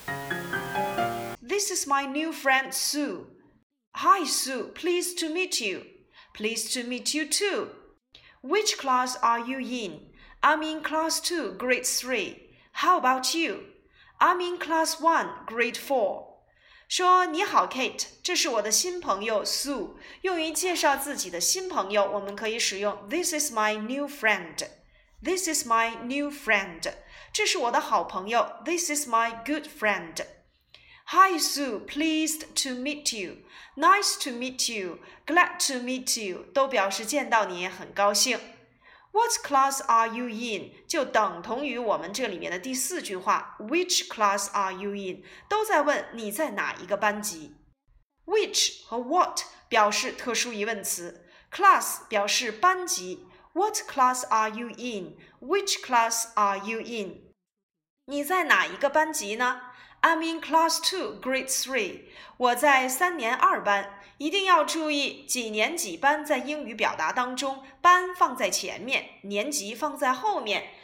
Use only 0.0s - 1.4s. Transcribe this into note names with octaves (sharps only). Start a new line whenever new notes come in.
C#3 A#6
F3 G#6
C3 G6
G3 G#5
A#2 F5